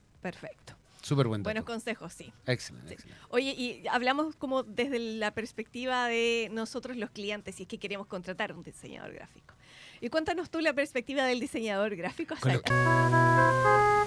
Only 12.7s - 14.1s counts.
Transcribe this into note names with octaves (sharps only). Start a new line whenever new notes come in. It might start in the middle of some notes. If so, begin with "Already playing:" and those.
Already playing: B2 C#5
E4
E4
C5
G#4